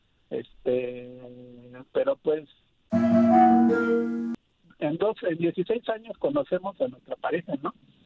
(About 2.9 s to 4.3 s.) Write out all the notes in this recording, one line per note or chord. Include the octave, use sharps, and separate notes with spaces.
A#2 E5
A#2 E5
E4 F#5
A#3
A#3 A#4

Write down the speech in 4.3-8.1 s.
en dos, en 16 años conocemos a nuestra pareja, ¿no?